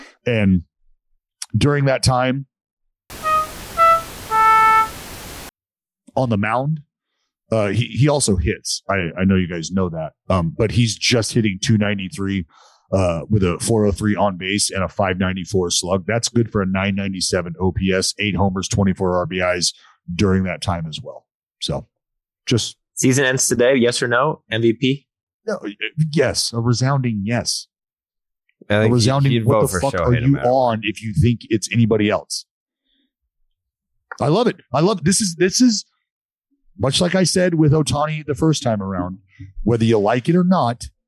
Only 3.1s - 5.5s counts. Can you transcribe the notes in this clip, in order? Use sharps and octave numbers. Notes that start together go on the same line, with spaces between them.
D#5
E5
A4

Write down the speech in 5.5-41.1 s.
on the mound, uh, he, he also hits. I, I know you guys know that. Um, but he's just hitting 293 uh, with a 403 on base and a 594 slug. That's good for a 997 OPS, eight homers, 24 RBIs during that time as well. So just Season ends today. Yes or no? MVP. no, yes, a resounding yes. I A think resounding you'd what vote the for fuck Shohei are you on if you think it's anybody else? I love it. I love this is this is much like I said with Ohtani the first time around. Whether you like it or not,